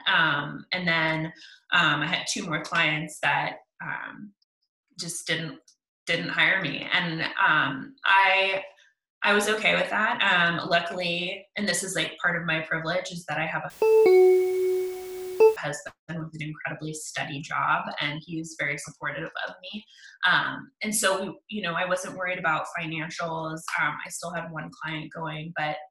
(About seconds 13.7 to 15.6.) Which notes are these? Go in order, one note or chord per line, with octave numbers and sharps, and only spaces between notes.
A4
F#4
A4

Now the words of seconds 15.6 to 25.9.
husband with an incredibly steady job, and he's very supportive of me. Um, and so, we, you know, I wasn't worried about financials. Um, I still had one client going, but